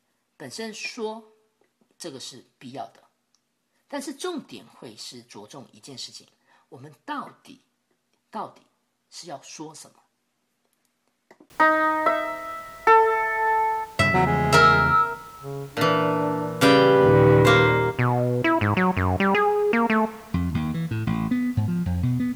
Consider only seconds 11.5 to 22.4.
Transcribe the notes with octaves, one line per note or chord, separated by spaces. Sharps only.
D#4
E5
A4
G2 C#3 E5
E2 C#3 F3 F#3
G#3
A#4 E5 E6
C#3
A#2 E3 D4
C#3 G3 B4 G5
D#2 A#2
A#3 C5
B2
E4
G#2
F#3
F#2
G3
G#4
A#3
A3
F2
D#2
E3
A2
A1
B3
G#2
F3
F2
B2
B3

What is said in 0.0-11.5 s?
本身说这个是必要的，但是重点会是着重一件事情：我们到底到底是要说什么？